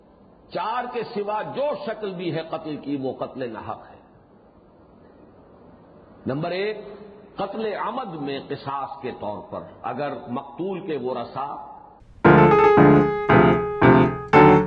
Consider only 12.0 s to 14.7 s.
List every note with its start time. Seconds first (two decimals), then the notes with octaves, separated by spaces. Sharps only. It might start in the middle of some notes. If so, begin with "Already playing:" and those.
12.24 D2 D3 F3 G#3 A#4
12.38 A4
12.51 G#4
12.59 A4
12.64 G#4
12.77 D2 D3 F3 G#3
13.29 D2 C3 F3 G#4
13.82 D2 C3 F3
14.33 D#2 D3 F#3 A4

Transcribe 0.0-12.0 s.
چار کے سوا جو شکل بھی ہے قتل کی، وہ قتل نحق ہے۔ نمبر ایک، قتل آمد میں قصاص کے طور پر، اگر مقتول کے وہ رسا